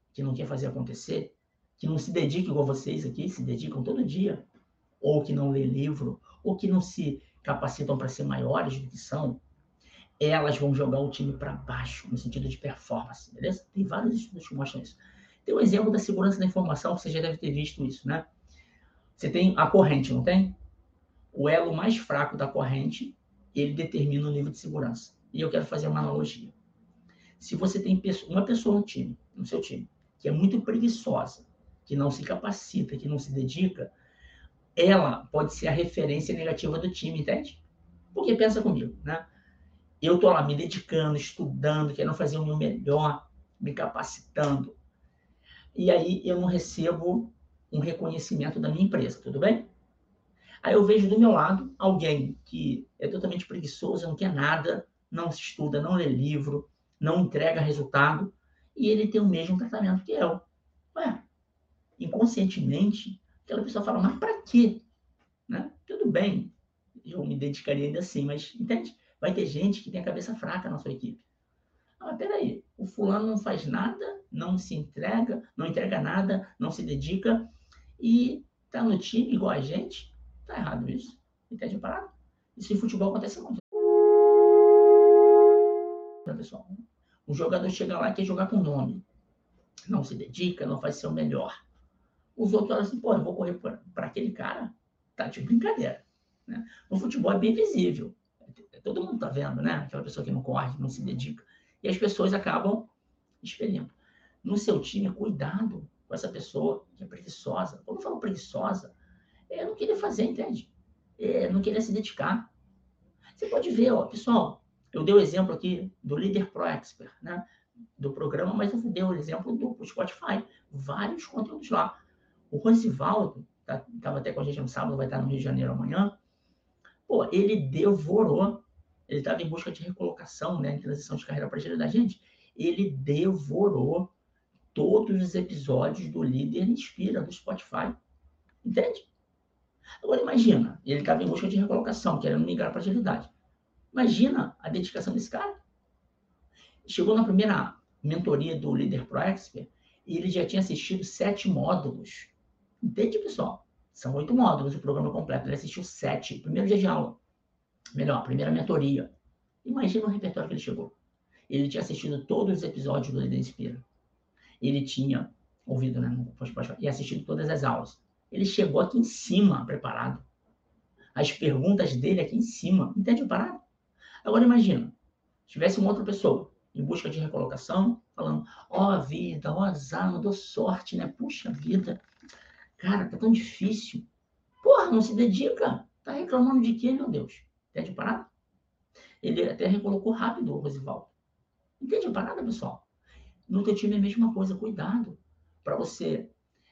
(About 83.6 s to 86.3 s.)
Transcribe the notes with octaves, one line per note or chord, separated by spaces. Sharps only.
F4 G#4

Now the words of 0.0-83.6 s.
que não quer fazer acontecer, que não se dedica igual vocês aqui, se dedicam todo dia, ou que não lê livro, ou que não se capacitam para ser maiores do que são, elas vão jogar o time para baixo, no sentido de performance, beleza? Tem vários estudos que mostram isso. Tem o um exemplo da segurança da informação, você já deve ter visto isso, né? Você tem a corrente, não tem? O elo mais fraco da corrente, ele determina o nível de segurança. E eu quero fazer uma analogia. Se você tem uma pessoa no time, no seu time, que é muito preguiçosa, que não se capacita, que não se dedica, ela pode ser a referência negativa do time, entende? Porque pensa comigo, né? Eu tô lá me dedicando, estudando, querendo fazer o meu melhor, me capacitando. E aí eu não recebo um reconhecimento da minha empresa, tudo bem? Aí eu vejo do meu lado alguém que é totalmente preguiçoso, não quer nada, não se estuda, não lê livro, não entrega resultado, e ele tem o mesmo tratamento que eu. Ué, inconscientemente, aquela pessoa fala, mas para quê? Né? Tudo bem, eu me dedicaria ainda assim, mas entende? Vai ter gente que tem a cabeça fraca na sua equipe. Ah, mas peraí, o fulano não faz nada, não se entrega, não entrega nada, não se dedica e tá no time igual a gente. Tá errado isso. Entende a parada? Isso em futebol acontece muito,